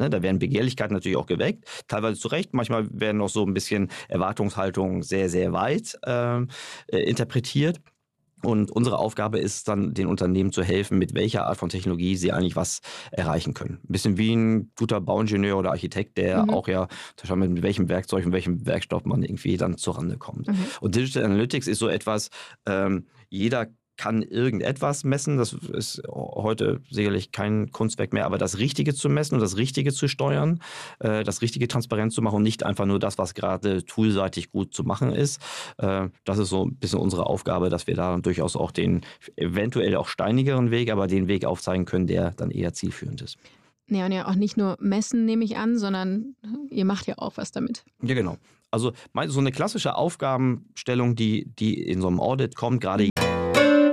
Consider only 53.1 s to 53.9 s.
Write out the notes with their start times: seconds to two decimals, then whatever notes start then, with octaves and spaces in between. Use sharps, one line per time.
53.17 F2 B4
53.54 C4 D4 C#5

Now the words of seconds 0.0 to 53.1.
Ne? Da werden Begehrlichkeiten natürlich auch geweckt, teilweise zu Recht. Manchmal werden noch so ein bisschen Erwartungshaltungen sehr, sehr weit ähm, äh, interpretiert. Und unsere Aufgabe ist dann, den Unternehmen zu helfen, mit welcher Art von Technologie sie eigentlich was erreichen können. Ein bisschen wie ein guter Bauingenieur oder Architekt, der mhm. auch ja mit welchem Werkzeug und welchem Werkstoff man irgendwie dann zurande kommt. Mhm. Und Digital Analytics ist so etwas, ähm, jeder kann irgendetwas messen. Das ist heute sicherlich kein Kunstwerk mehr, aber das Richtige zu messen und das Richtige zu steuern, äh, das Richtige transparent zu machen und nicht einfach nur das, was gerade toolseitig gut zu machen ist. Äh, das ist so ein bisschen unsere Aufgabe, dass wir da durchaus auch den eventuell auch steinigeren Weg, aber den Weg aufzeigen können, der dann eher zielführend ist. Ja, und ja auch nicht nur messen, nehme ich an, sondern ihr macht ja auch was damit. Ja, genau. Also so eine klassische Aufgabenstellung, die, die in so einem Audit kommt, gerade mhm.